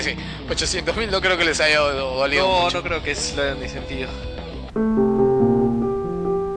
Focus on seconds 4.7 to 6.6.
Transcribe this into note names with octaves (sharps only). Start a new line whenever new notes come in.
A3
C3
C3
A#2
G4
G4
F3
G4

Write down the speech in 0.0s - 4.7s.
Sí. 800 mil no creo que les haya dolido. No, mucho. no creo que es lo ni sentido.